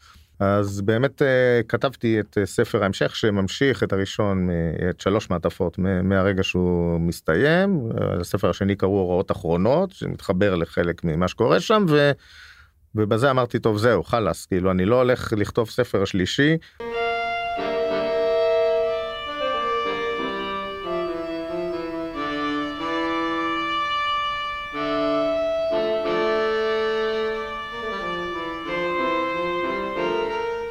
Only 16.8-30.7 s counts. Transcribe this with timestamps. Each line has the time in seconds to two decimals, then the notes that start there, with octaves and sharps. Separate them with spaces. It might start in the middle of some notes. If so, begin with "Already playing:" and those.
Already playing: A#3
16.92 F5
17.58 D3 G3 A#3 E5
17.90 D3 G3 A#3
18.88 D5
19.28 D4
19.41 C4
19.54 A#3
19.86 D3 G3 A#3
20.19 C3 E3 G3
20.84 F3 E5
21.06 E3
21.27 E3
21.48 F3
21.71 E3
21.92 E3
22.14 D3 D5
22.79 E3 D5
24.74 D3 E5
25.72 D3 F3 A3
26.05 D3 F3 A3 D5
27.35 D5
27.73 A#3
27.82 A3
27.91 G3
28.00 F3
28.33 E3
28.65 D3 F3 C5
28.98 C3 E3
29.31 F3
29.63 C3 E3 G3
29.96 D3 F3 A3 A#4
30.28 A#4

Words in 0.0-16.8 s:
אז באמת uh, כתבתי את uh, ספר ההמשך שממשיך את הראשון את שלוש מעטפות מהרגע שהוא מסתיים הספר השני קראו הוראות אחרונות שמתחבר לחלק ממה שקורה שם ו, ובזה אמרתי טוב זהו חלאס כאילו אני לא הולך לכתוב ספר שלישי